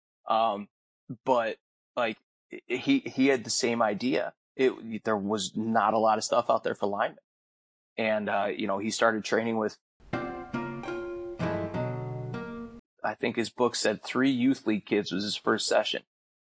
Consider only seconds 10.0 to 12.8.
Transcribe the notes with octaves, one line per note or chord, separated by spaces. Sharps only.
C4 F4 C5 D5 F#5 G5
C#3 A#3 F4
F4 C#5 G5
G2 E3 F3 G#3 A3 E4
B2 D3 F#3
A#3